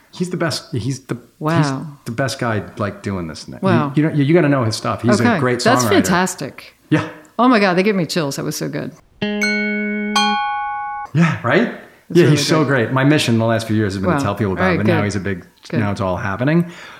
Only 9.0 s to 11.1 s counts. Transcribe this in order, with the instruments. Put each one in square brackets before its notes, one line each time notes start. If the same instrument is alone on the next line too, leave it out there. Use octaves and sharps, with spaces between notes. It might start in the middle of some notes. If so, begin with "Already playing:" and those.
[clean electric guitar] G#3
[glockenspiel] F#6 C#7
G#5 C#6 F#6